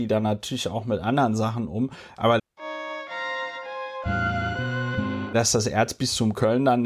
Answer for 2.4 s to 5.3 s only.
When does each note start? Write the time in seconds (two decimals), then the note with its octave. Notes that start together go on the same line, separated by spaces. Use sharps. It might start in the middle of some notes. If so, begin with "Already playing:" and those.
2.60 D#4 C#5
3.10 C5 F5 A#5
3.65 C5 G#5
4.06 E2 A2 G3 F5 F#6
4.59 B2 C5
4.97 G2 G#3 C4